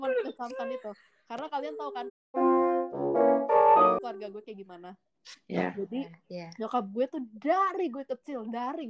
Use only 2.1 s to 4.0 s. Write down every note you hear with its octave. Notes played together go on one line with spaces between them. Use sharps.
C4 F4
C#2
E3 A#3 C#4
G#4 A#4 C#5 D5 A5
A2 F#3 A#3 D#4 D6 D#6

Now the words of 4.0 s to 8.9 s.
keluarga gue kayak gimana. Ya. Jadi ya nyokap gue tuh dari gue kecil, dari